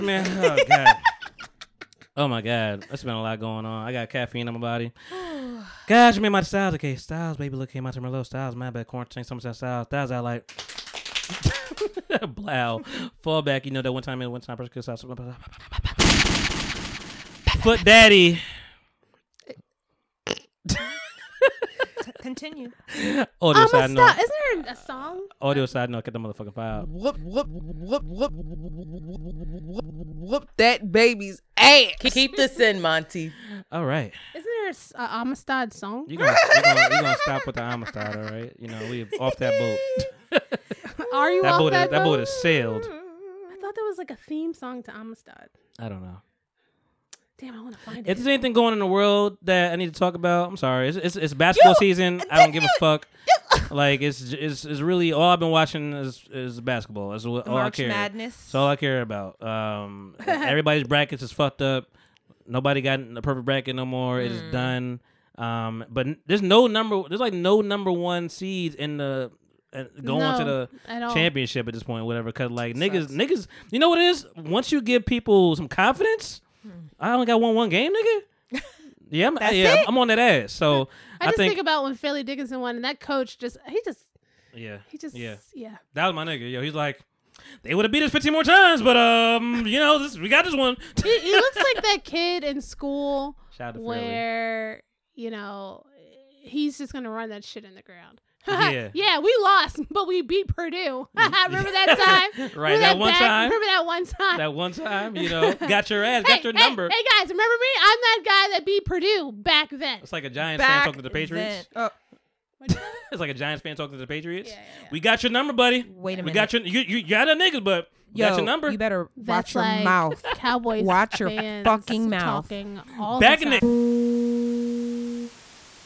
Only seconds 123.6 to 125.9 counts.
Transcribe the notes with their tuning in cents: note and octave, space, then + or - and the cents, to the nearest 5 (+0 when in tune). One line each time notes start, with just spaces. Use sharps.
A#3 +40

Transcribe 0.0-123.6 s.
man. Oh god. Oh my god, that's been a lot going on. I got caffeine in my body. Gosh, you made my styles. Okay, styles, baby, look came out to my low styles. My bad, quarantine, some of that styles. Styles I like. Blow. Fall back. You know that one time, in one time, person styles. Foot daddy. Continue. Audio I'm side a note. Isn't there a song? Audio side note. Get the motherfucking file. Whoop whoop whoop whoop whoop whoop that baby's ass. Keep this in, Monty. All right. Isn't there a s- a Amistad song? You gonna, you gonna, you gonna stop with the Amistad, all right? You know, we off that boat. Are you that off boat that is, that boat boat? is sailed. I thought there was like a theme song to Amistad. I don't know. Damn, I want to find If there's anything going in the world that I need to talk about, I'm sorry. It's it's, it's basketball season. I don't give a fuck. Like it's, it's it's really all I've been watching is is basketball. That's all I March care. Madness. That's all I care about. Um, everybody's brackets is fucked up. Nobody got the perfect bracket no more. It is Mm. done. Um, but there's no number. There's like no number one seeds in the uh, going to the at championship at this point, whatever. Because like niggas, niggas, you know what it is? Once you give people some confidence, I only got one one game, nigga. Yeah, I'm, That's yeah, it? I'm on that ass. So I I, just think, think, about when Fairleigh Dickinson won, and that coach just he just yeah, he just yeah, yeah. that was my nigga. Yo, he's like, they would have beat us 15 more times, but um, you know, this, we got this one. he, he looks like that kid in school Shout out to Philly. where you know he's just gonna run that shit in the ground. Yeah. yeah, we lost, but we beat Purdue. Mm. remember that time? Right, Remember that one bad- time? Remember that one time? that one time, you know, got your ass, hey, got your hey, number. Hey guys, remember me? I'm that guy that beat Purdue back then. It's like a Giants fan talking to the Patriots. oh, It's like a Giants fan talking to the Patriots. We got your number, buddy. Wait a minute. We got your you, you got a niggas, but we yo, got your number. You better That's watch your like mouth. Cowboys. Watch your fans fucking mouth. Talking all Back the in the